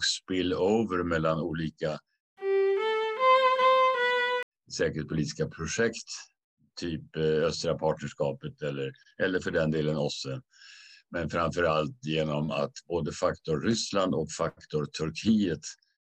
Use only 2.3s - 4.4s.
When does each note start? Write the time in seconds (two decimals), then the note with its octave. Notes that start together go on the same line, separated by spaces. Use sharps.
2.40 G4
2.79 A4
3.19 C5
3.58 C5
3.97 B4